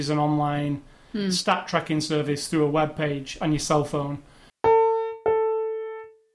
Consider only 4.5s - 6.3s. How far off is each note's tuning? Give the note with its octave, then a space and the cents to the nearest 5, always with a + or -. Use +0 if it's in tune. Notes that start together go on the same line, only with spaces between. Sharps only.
A4 +35
A4 +5